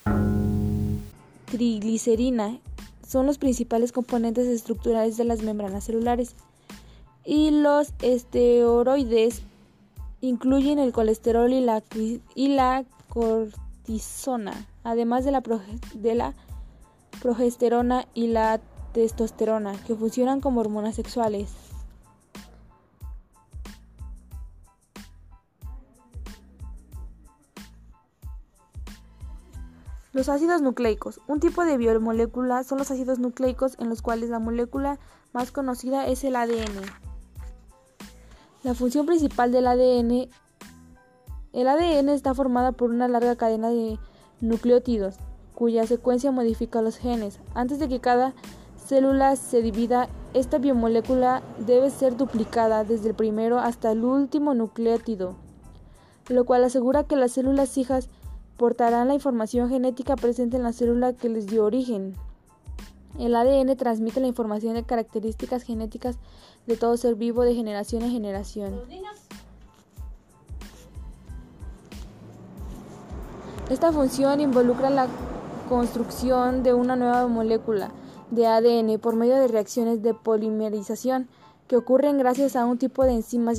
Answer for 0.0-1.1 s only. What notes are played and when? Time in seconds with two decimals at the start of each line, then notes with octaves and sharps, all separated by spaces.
0.06 F#1 G#2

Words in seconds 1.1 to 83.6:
triglicerina. Son los principales componentes estructurales de las membranas celulares. Y los esteroides incluyen el colesterol y la, y la cortisona, además de la, de la progesterona y la testosterona, que funcionan como hormonas sexuales. Los ácidos nucleicos. Un tipo de biomolécula son los ácidos nucleicos en los cuales la molécula más conocida es el ADN. La función principal del ADN el ADN está formada por una larga cadena de nucleótidos cuya secuencia modifica los genes. Antes de que cada célula se divida, esta biomolécula debe ser duplicada desde el primero hasta el último nucleótido, lo cual asegura que las células hijas portarán la información genética presente en la célula que les dio origen. El ADN transmite la información de características genéticas de todo ser vivo de generación en generación. Esta función involucra la construcción de una nueva molécula de ADN por medio de reacciones de polimerización que ocurren gracias a un tipo de enzimas